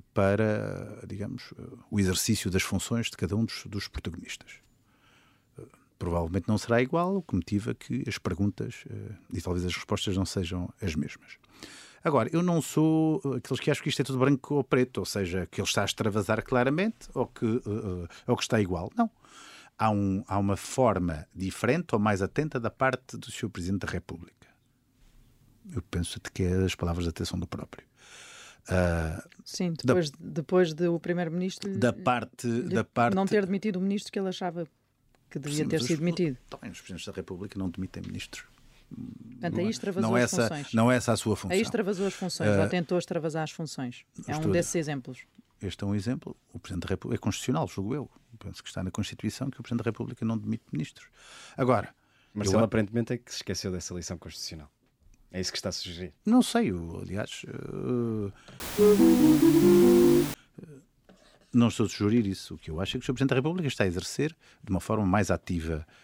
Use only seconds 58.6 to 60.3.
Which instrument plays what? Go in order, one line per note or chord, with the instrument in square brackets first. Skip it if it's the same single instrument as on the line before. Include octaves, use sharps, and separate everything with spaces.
[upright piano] G3 [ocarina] G#4
[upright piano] B3 [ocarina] E4
[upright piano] D3 [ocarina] D#4
[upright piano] D3 [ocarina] E4
[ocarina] E4
[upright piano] G3 [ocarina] F4
[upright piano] B3
D3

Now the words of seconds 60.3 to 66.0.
eh, não estou a sugerir isso. O que eu acho é que o Sr. Presidente da República está a exercer de uma forma mais ativa